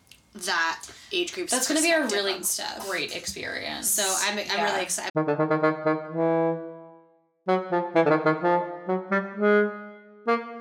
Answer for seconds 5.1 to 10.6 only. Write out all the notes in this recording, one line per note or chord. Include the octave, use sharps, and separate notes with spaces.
D#3
D3
D#3
D#3
D#3
D#3
E3
F#3
F3
E3
D3
D#3
D#3
F3
F#3
G3
G#3
A#3